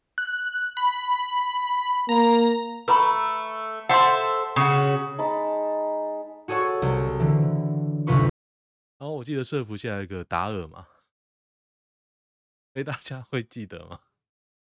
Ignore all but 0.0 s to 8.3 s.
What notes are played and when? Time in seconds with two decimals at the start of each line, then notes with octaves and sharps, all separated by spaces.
0.18 F#6
0.77 B5
2.09 A#3 A#5
2.88 A3 B4 A#5 B5
3.89 A4 C5 E5 F#5 C6
4.56 C#3 F#4
5.18 G#3 D#4 A5 B5
6.48 F#4 G#4 A4 C#5 F#5
6.82 C2
7.20 D3 E3
8.07 F#1 D2 C3 F4 B4 C#6